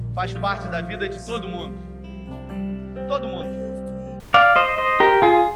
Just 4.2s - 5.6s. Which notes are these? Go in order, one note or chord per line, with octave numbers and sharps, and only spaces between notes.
D5 F5
C5 D#5
C5 D#5
G4 A#4
F4 G#4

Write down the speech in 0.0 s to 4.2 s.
faz parte da vida de todo mundo. Todo mundo.